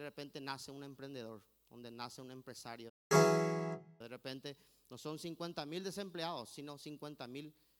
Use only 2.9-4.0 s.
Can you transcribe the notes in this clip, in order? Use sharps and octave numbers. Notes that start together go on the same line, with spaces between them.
E3 F#3 C#4 G#4